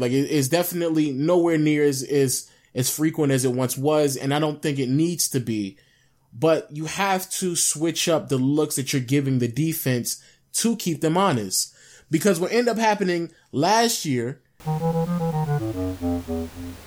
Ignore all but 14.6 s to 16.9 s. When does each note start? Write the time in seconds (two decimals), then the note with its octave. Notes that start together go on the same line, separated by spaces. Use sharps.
14.66 D#3
14.80 E3
14.93 E3
15.06 F3
15.19 E3
15.32 D#3
15.46 D3
15.60 A2
15.73 F#2
15.98 F2
16.26 E2
16.53 F2